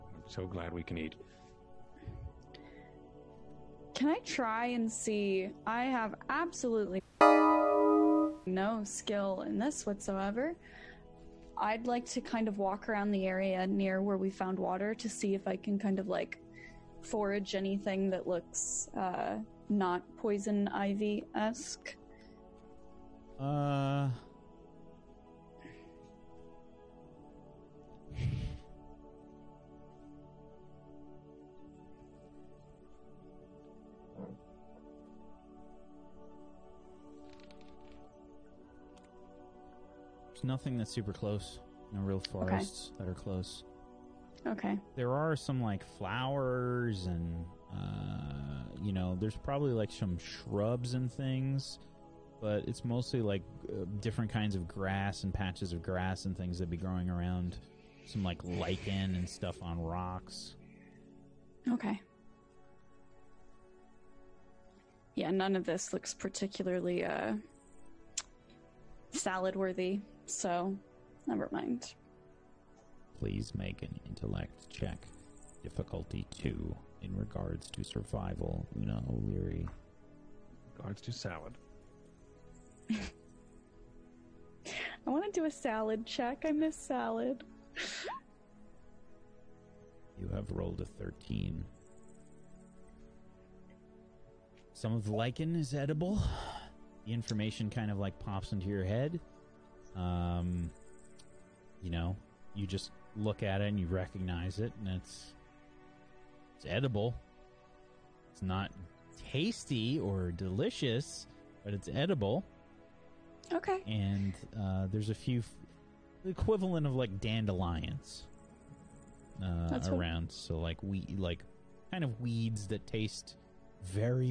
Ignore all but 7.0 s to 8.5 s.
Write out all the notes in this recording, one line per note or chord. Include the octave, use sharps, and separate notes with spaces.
D#4 G#4 D5 F5 B5 D#6